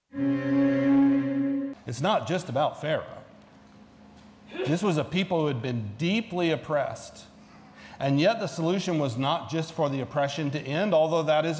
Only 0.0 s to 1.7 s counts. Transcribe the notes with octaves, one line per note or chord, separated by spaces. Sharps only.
C3 C4 C#4